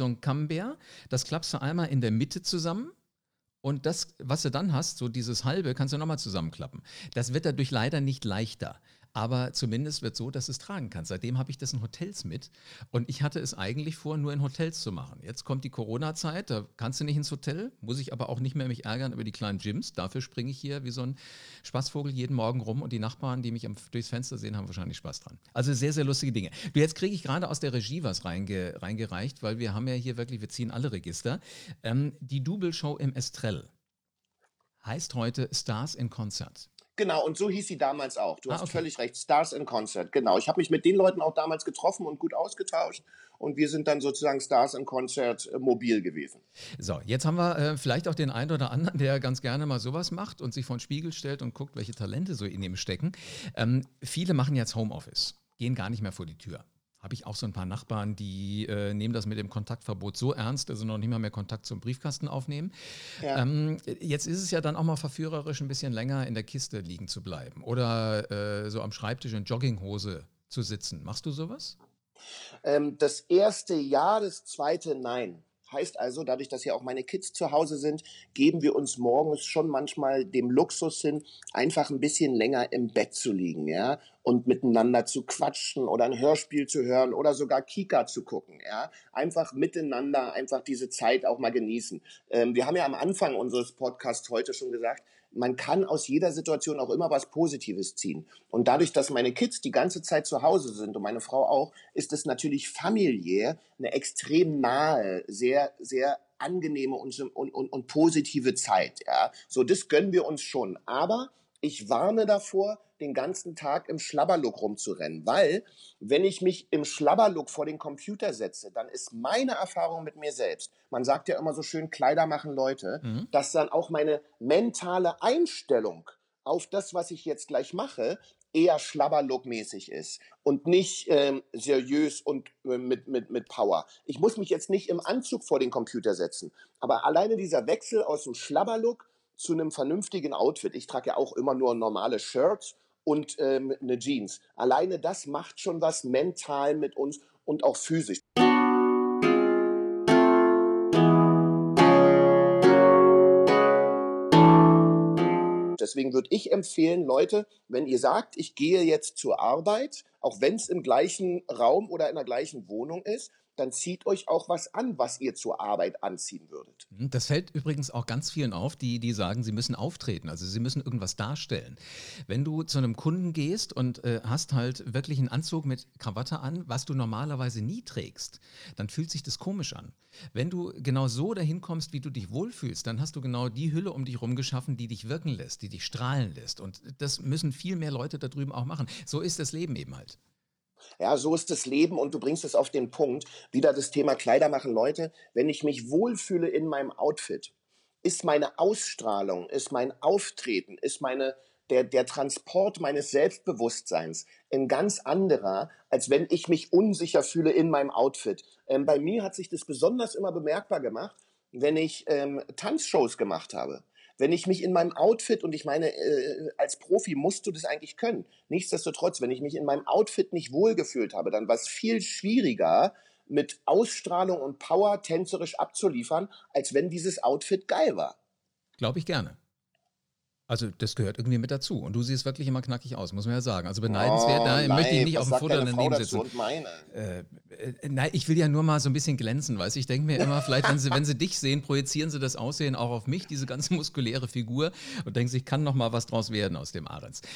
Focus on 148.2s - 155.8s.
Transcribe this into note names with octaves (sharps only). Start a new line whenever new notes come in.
B3 D4 F#4
G#3 C4 F4
A3 C4 F4
E3 G#3 B3
C#3 F3 G#3 C#4
F#3 A#3 C#4 F#4
G#3 C#4 F#4 B4
E3 A3 D4
F3 G#3 C4